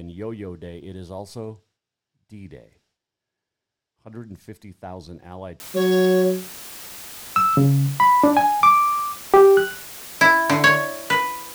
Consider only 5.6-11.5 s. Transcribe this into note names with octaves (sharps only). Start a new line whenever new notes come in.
F#3 C#5
E6
C#3
B5
D4
G#5
D6
G4
F#6
E4
D3
C#5
B4